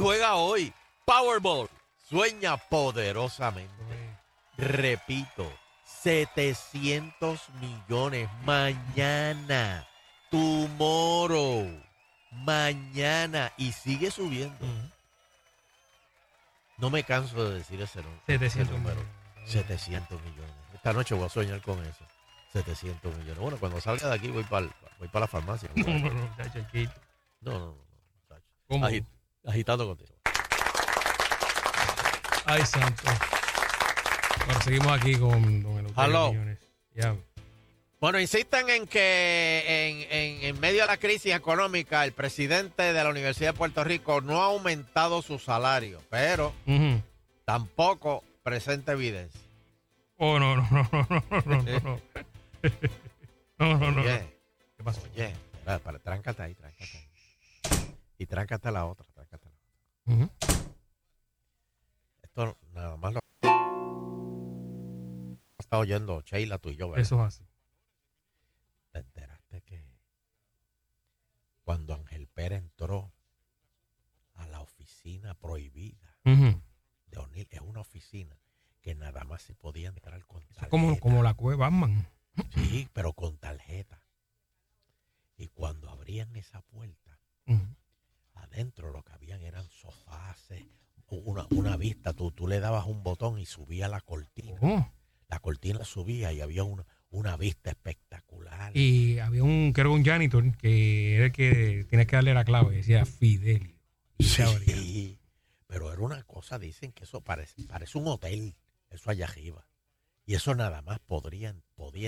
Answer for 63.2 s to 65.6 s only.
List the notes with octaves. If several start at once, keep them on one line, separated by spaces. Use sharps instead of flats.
B1 F4 F#4 F5 G5 A5